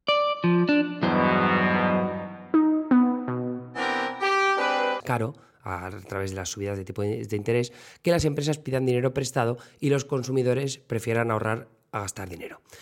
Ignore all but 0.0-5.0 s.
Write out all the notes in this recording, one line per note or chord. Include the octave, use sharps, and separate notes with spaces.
D5
F3
D4
E2 G2 B2 F#3 D#4 E4 C5
D#4
B3
B2
E3 B3 C4 D4 G4 A#4
G4
G#3 C4 D4 B4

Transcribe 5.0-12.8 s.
caro, a través de las subidas de tipo de interés, que las empresas pidan dinero prestado y los consumidores prefieran ahorrar a gastar dinero.